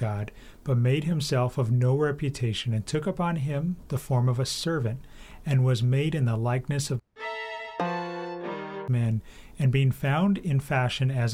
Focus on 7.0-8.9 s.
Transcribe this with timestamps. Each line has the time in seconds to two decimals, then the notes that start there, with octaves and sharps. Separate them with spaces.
7.18 A4 E5 A#5
7.80 F3 F#4 B4 A5
8.43 D#3 G3